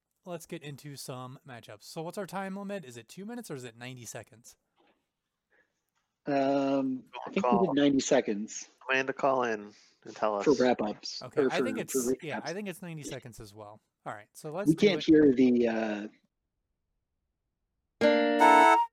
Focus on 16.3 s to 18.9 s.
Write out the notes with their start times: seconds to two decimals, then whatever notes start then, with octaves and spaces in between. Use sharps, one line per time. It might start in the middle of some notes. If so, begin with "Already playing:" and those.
18.01 A#3 D4
18.40 E4 A4 F#5 A#5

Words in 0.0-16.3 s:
Let's get into some matchups. So what's our time limit? Is it two minutes or is it 90 seconds? Um, I think we Call. did 90 seconds Amanda, call in and tell us. for wrap ups. Okay, I think it's yeah, I think it's 90 seconds as well. All right, so let's we can't it. hear the uh,